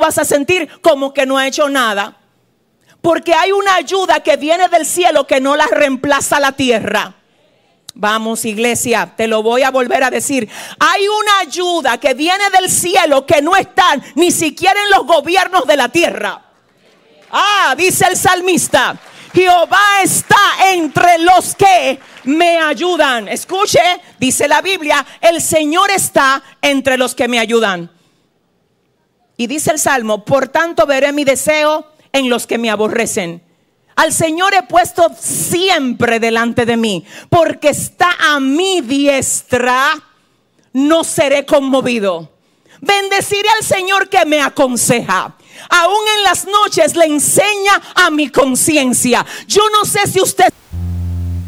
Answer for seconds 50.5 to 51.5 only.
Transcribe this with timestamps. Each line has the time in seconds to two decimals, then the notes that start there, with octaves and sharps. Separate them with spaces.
50.73 F2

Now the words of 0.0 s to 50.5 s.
vas a sentir como que no ha hecho nada. Porque hay una ayuda que viene del cielo que no la reemplaza la tierra. Vamos, iglesia, te lo voy a volver a decir. Hay una ayuda que viene del cielo que no está ni siquiera en los gobiernos de la tierra. Ah, dice el salmista. Jehová está entre los que me ayudan. Escuche, dice la Biblia, el Señor está entre los que me ayudan. Y dice el Salmo, por tanto veré mi deseo en los que me aborrecen. Al Señor he puesto siempre delante de mí, porque está a mi diestra, no seré conmovido. Bendeciré al Señor que me aconseja. Aún en las noches le enseña a mi conciencia. Yo no sé si usted